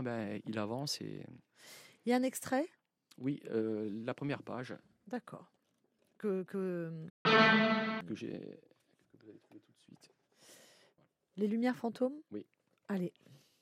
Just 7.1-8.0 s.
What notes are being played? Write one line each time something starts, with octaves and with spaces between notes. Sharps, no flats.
A3
A3